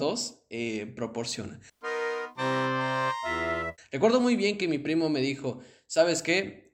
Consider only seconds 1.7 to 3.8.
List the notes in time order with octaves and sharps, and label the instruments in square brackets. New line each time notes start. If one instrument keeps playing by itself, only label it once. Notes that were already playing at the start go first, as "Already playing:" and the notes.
[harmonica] B3 D#4 C6 [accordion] A#4
[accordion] C3 [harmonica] E3 G3 A#5 [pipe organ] C5 D5
[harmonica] A#5 C6
[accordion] E2 E5 [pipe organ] F4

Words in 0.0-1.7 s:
2 eh, proporciona.